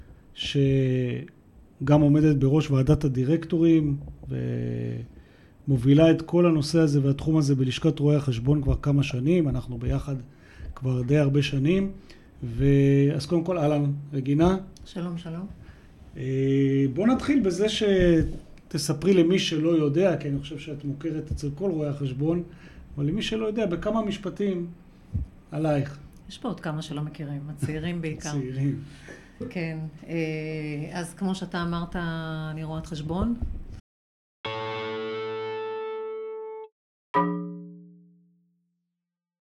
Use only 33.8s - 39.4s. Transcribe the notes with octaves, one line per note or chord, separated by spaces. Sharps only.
A4 C#5
F3 D4 G#4 B5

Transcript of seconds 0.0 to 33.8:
ש... גם עומדת בראש ועדת הדירקטורים ומובילה את כל הנושא הזה והתחום הזה בלשכת רואי החשבון כבר כמה שנים, אנחנו ביחד כבר די הרבה שנים. אז קודם כל, אהלן, רגינה. שלום, שלום. אה, בוא נתחיל בזה שתספרי למי שלא יודע, כי אני חושב שאת מוכרת אצל כל רואי החשבון, אבל למי שלא יודע, בכמה משפטים עלייך. יש פה עוד כמה שלא מכירים, הצעירים בעיקר. צעירים. כן, אה, אז כמו שאתה אמרת, אני רואת חשבון.